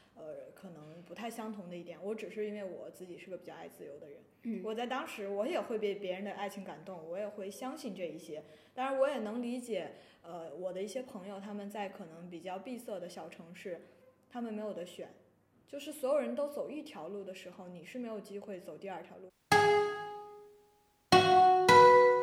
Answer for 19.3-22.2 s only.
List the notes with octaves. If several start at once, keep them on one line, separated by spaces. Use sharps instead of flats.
G#4
F#4
B4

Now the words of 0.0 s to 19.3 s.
呃，可能不太相同的一点。我只是因为我自己是个比较爱自由的人，嗯我在当时我也会被别人的爱情感动，我也会相信这一些。当然，我也能理解，呃，我的一些朋友他们在可能比较闭塞的小城市，他们没有得选，就是所有人都走一条路的时候，你是没有机会走第二条路。